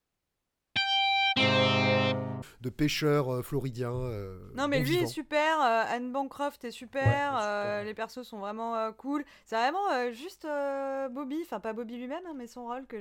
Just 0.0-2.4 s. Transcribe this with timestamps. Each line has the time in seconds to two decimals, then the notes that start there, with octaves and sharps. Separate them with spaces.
0.77 G5
1.37 G#2 C3 C4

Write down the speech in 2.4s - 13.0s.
de pêcheur euh, floridien. euh, Non mais bon lui est super, euh, Anne Bancroft est super, Ouais, les persos sont vraiment euh, cool. C'est vraiment euh, juste euh, Bobby, enfin pas Bobby lui-même, hein, mais son rôle que